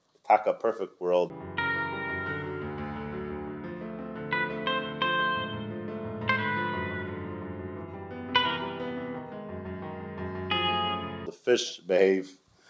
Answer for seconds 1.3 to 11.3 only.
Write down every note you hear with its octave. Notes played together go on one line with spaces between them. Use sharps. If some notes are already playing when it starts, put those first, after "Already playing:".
Already playing: C#3 E3 G3
F#2
C#3 A#4
E3
G3
F#2
D3
F#3
D2
D2
D3
F#3
D2
D2
F3
A3
C4
D3
F3 B4
A3
C4 C5
D3
F3 C5
A3
G#2
G#2
F3
A3
G#2
G#2
C5
D3 B4
F3
F#2
F#2
D3
F3
F#2
F#2
E3
G3
B3
C3
B4
E3 A#4
G3
B3
C3
D#3
G#3
F#2
F#2
D#3
G#3
F#2
F#2
F3 G#4
A3
C#4
C#3